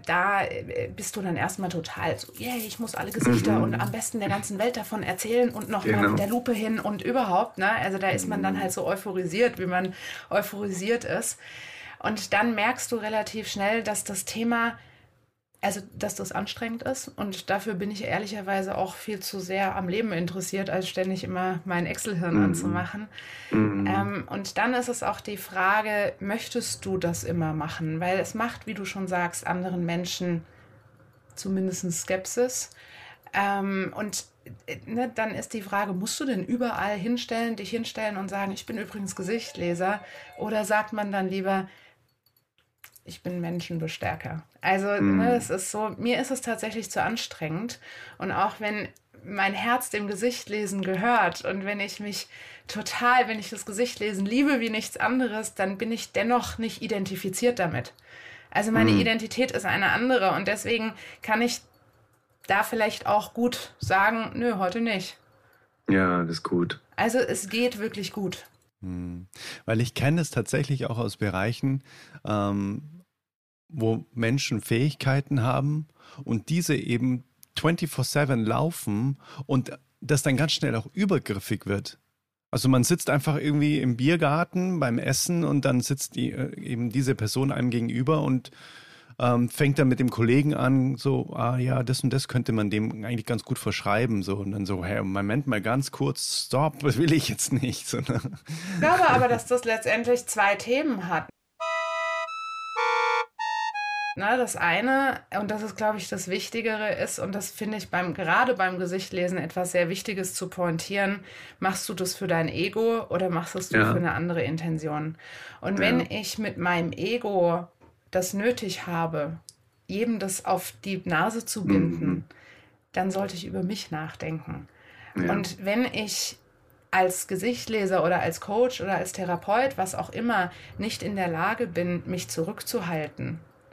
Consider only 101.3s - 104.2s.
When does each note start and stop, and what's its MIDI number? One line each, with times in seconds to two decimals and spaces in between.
101.61 102.24 76
101.61 102.24 83
101.61 102.24 87
102.27 102.76 88
102.77 103.21 70
102.77 103.21 71
102.77 103.21 81
102.77 103.21 85
102.77 103.21 86
103.39 103.69 81
103.39 103.69 82
103.74 104.11 80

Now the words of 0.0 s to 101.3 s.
da äh, bist du dann erstmal total so, yeah, ich muss alle Gesichter mhm. und am besten der ganzen Welt davon erzählen und noch genau. mal mit der Lupe hin und überhaupt, ne? Also da ist man dann mhm. halt so euphorisiert, wie man euphorisiert ist. Und dann merkst du relativ schnell, dass das Thema also, dass das anstrengend ist und dafür bin ich ehrlicherweise auch viel zu sehr am Leben interessiert, als ständig immer mein Excel-Hirn mhm. anzumachen. Mhm. Ähm, und dann ist es auch die Frage, möchtest du das immer machen? Weil es macht, wie du schon sagst, anderen Menschen zumindest Skepsis. Ähm, und äh, ne, dann ist die Frage, musst du denn überall hinstellen, dich hinstellen und sagen, ich bin übrigens Gesichtleser? Oder sagt man dann lieber, ich bin Menschenbestärker. Also mm. ne, es ist so, mir ist es tatsächlich zu anstrengend. Und auch wenn mein Herz dem Gesicht lesen gehört und wenn ich mich total, wenn ich das Gesicht lesen liebe wie nichts anderes, dann bin ich dennoch nicht identifiziert damit. Also meine mm. Identität ist eine andere und deswegen kann ich da vielleicht auch gut sagen, nö, heute nicht. Ja, das ist gut. Also es geht wirklich gut. Hm. Weil ich kenne es tatsächlich auch aus Bereichen, ähm, wo Menschen Fähigkeiten haben und diese eben 24/7 laufen und das dann ganz schnell auch übergriffig wird. Also man sitzt einfach irgendwie im Biergarten beim Essen und dann sitzt die, äh, eben diese Person einem gegenüber und ähm, fängt dann mit dem Kollegen an, so, ah ja, das und das könnte man dem eigentlich ganz gut verschreiben, so und dann so, hey, Moment mal ganz kurz, stopp, das will ich jetzt nicht. So, ne? Ich glaube aber, dass das letztendlich zwei Themen hat.